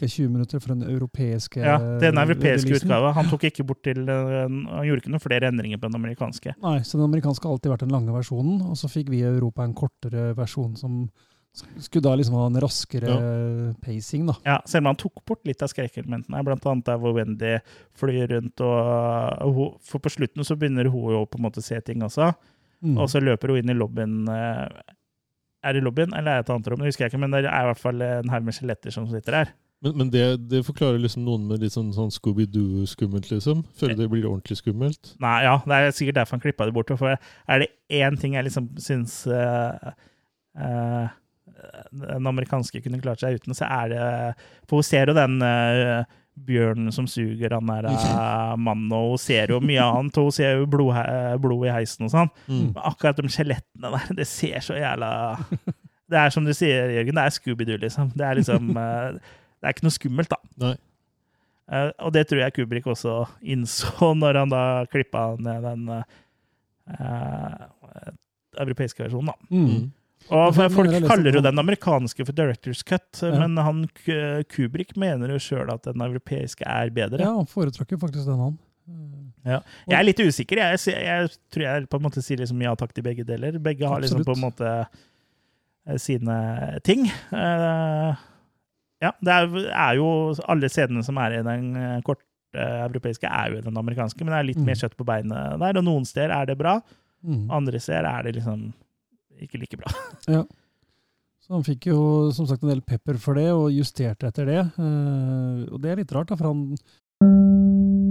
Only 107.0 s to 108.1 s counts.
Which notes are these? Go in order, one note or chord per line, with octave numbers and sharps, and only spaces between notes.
G3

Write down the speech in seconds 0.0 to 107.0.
20 minutter for den europeiske Ja, Den europeiske releasen. utgava. Han tok ikke bort til eh, Han gjorde ikke noen flere endringer på den amerikanske. Nei, så den amerikanske har alltid vært den lange versjonen, og så fikk vi i Europa en kortere versjon som skulle da liksom ha en raskere pacing, da. Ja, Selv om han tok bort litt av skrekkelementene, blant annet der hvor Wendy flyr rundt og og hun, For på slutten så begynner hun jo på en måte å se ting også. Mm. og så løper hun inn i lobbyen. eh, Er det lobbyen, eller er det et annet rom? Det husker jeg ikke, men det er i hvert fall en haug med skjeletter som sitter her. Men, men det, det forklarer liksom noen med litt sånn, sånn Scooby-Doo-skummelt, liksom. Før det blir ordentlig skummelt. Nei, ja, det er sikkert derfor han klippa det bort. For er det én ting jeg liksom syns uh, uh, den amerikanske kunne klart seg uten, så er det For hun ser jo den eh, bjørnen som suger han der uh, mannen, og hun ser jo mye annet. Og hun ser jo blod, blod i heisen og sånn. Mm. Men akkurat de skjelettene der, det ser så jævla Det er som du sier, Jørgen, det er Scooby-Doo, liksom. Det er liksom eh, Det er ikke noe skummelt, da. Nei. Eh, og det tror jeg Kubrik også innså når han da klippa ned den uh, europeiske versjonen, da. Mm. Og folk liksom kaller jo den amerikanske for Directors Cut, Ja. men han Kubrik mener jo sjøl at den europeiske er bedre. Ja, han foretrekker faktisk den, han. Ja. Jeg er litt usikker. Jeg, jeg, jeg tror jeg på en måte sier liksom ja takk til begge deler. Begge har liksom Absolutt. på en måte eh, sine ting. Eh, ja, det er, jo alle scenene som er i den eh, korte europeiske, er jo i den amerikanske, men det er litt Mm. mer kjøtt på beinet der. Og noen steder er det bra, Mm. andre steder er det liksom ikke like bra. ja. Så han fikk jo som sagt en del pepper for det, og justerte etter det. Eh, og det er litt rart, da, for han